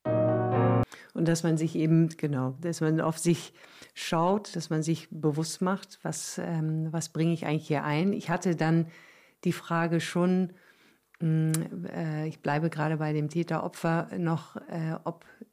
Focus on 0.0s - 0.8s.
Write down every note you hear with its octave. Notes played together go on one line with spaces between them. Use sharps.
A#2 F#3 D#4
F#4
A#2 F#3 C4